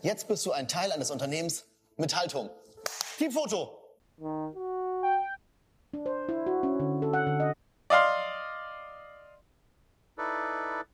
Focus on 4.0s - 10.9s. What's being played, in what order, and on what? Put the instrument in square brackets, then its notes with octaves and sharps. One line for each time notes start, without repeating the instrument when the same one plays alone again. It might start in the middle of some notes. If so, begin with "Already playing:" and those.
[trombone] D#3
F#4
[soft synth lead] G5
[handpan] D4
C5
E4
F#4
C#4
D3
A4
F#5
D3
D#5
[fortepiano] D5 D#5 F5 C6
[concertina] D#4 E4 A4 B4 D5